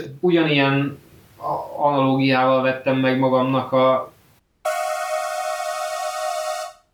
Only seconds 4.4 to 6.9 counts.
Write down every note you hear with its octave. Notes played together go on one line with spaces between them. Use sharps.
D#5 F5 F#5 C#6 E6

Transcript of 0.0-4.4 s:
Ugy, ugyanilyen a- analógiával vettem meg magamnak a,